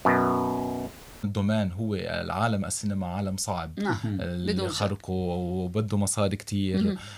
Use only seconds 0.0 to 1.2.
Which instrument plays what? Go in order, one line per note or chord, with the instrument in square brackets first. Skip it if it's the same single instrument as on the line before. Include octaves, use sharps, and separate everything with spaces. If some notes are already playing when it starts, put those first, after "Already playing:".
[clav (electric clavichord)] F#2 B2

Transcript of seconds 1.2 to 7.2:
الدومين هو العالم السينما عالم صعب. نعم. اللي خرقه وبده مصاري كتير.